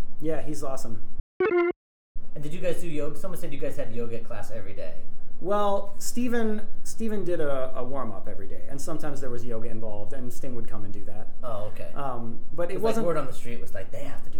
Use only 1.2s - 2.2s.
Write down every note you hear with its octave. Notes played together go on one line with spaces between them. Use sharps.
F#4
A4
F4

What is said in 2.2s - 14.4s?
And did you guys do yoga? Someone said you guys had yoga class every day. well Steven Steven did a, a warm-up every day and sometimes there was yoga involved and Sting would come and do that Oh, okay. um, but it wasn't like word on the street was like they have to do